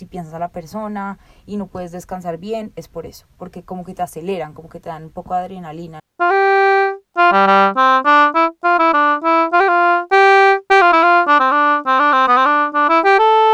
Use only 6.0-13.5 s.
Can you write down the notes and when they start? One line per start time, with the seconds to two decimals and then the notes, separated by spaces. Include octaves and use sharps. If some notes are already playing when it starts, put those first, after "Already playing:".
6.20 F4
6.31 G4
7.18 F4
7.32 G3
7.47 G3
7.77 C4
8.06 D4
8.35 E4
8.64 F4
8.79 E4
8.94 D4
9.24 E4
9.53 F4
9.60 G4
9.68 F4
10.12 G4
10.70 G4
10.81 F4
10.93 E4
11.03 F4
11.28 D4
11.40 C4
11.52 D4
11.87 C4
12.00 D4
12.13 C4
12.28 B3
12.37 C4
12.45 D4
12.74 D4
12.89 E4
13.05 G4
13.19 A4